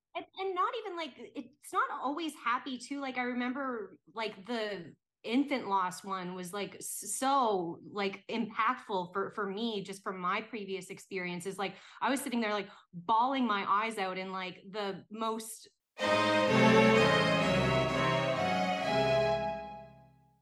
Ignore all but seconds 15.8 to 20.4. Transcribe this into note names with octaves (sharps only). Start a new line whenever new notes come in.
A2 G#3 D#4 C5 D#5
C2 C3 F#3 A3 C4 A4 C#5
A2 E3 G#3 C#4 C5 D#5
C2 C3 D#3 F#3 C#5 E5
C3 E3 C4 D#4 C#5 E5
G#2 F#3 C#4 D#5 F#5
C2 C3 E3 G#3 E5 G#5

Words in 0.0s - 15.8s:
and, and not even like it's not always happy too. Like I remember like the infant loss one was like so like impactful for for me just from my previous experiences like i was sitting there like bawling my eyes out in like the most